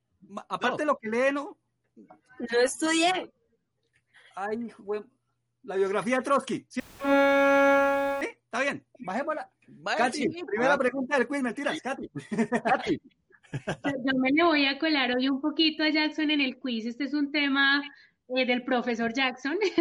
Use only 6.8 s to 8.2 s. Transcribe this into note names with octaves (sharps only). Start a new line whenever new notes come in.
C#4